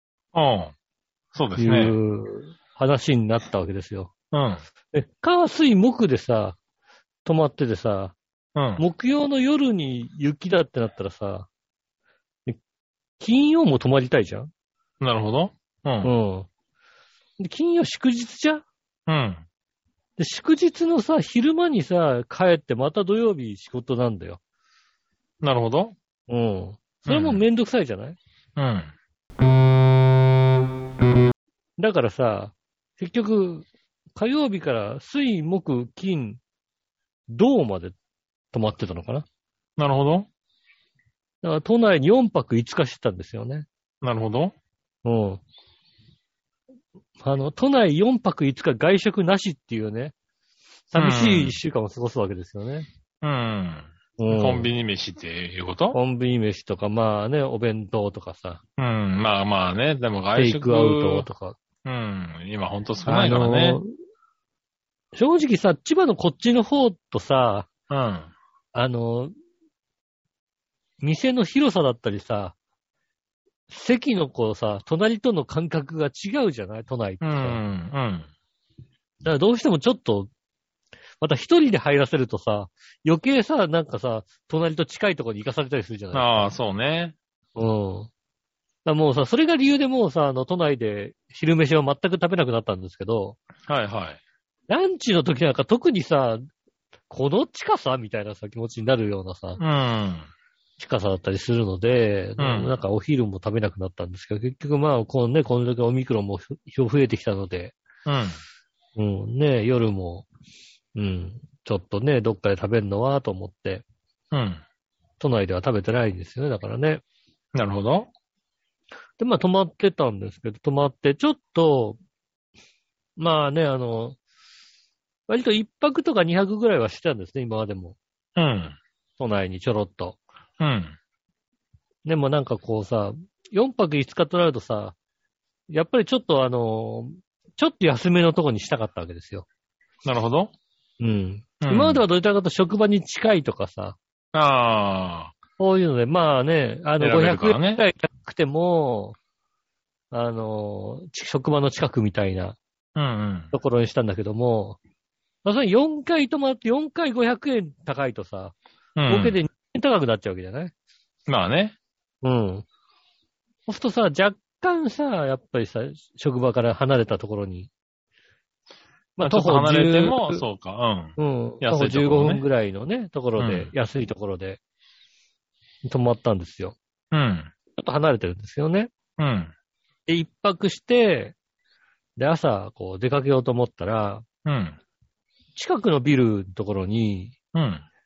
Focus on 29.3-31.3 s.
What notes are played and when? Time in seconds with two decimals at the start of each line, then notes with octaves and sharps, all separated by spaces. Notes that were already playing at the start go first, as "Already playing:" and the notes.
29.41 C3
31.02 B2
31.15 B2